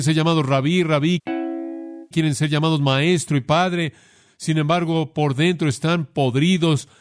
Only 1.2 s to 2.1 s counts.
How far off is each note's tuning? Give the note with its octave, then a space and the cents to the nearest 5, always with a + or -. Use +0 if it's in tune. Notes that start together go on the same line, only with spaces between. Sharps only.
C#4 -40 E4 +5 F#5 +10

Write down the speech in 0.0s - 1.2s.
ser llamados rabí, rabí,